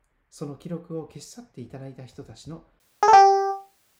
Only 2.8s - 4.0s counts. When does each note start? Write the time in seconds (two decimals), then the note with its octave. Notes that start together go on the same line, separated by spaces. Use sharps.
3.03 G#4
3.08 A4
3.13 G4